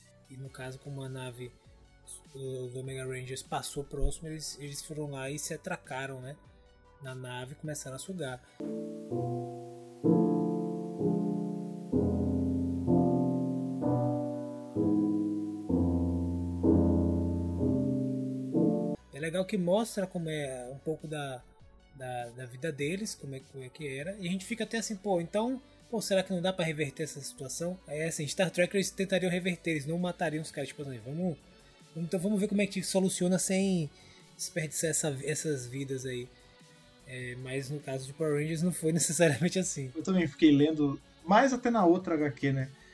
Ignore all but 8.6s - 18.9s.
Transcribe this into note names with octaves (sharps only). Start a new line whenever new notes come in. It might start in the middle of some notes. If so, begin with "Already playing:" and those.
Already playing: E3 A3 D4
B2 B3 F4
D3 F3 A3 E4
D3 F3 G#3
F2 C3 G#3 B3 D4
C3 F3 B3 D4 F4
B2 B3 D4
G#2 E3 G#3 B3 E4
F2 E3 B3 E4
F2 E3 G#3 D4
C3 G#3 D4
D3 F3 A3 D4 F4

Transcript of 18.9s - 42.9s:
É legal que mostra como é um pouco da, da, da vida deles, como é, como é que era, e a gente fica até assim, pô, então, pô, será que não dá pra reverter essa situação? É assim, Star Trek eles tentariam reverter, eles não matariam os caras, tipo assim, vamos- então vamos ver como é que soluciona sem desperdiçar essa, essas vidas aí. É, mas no caso de Power Rangers não foi necessariamente assim. Eu também fiquei lendo, mais até na outra HQ, né?